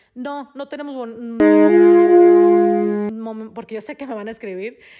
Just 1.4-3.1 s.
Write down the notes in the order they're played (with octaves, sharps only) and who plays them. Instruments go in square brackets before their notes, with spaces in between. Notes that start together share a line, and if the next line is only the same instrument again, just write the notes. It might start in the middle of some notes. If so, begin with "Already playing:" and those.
Already playing: [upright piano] G#3 [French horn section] D#4
[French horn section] F4
F4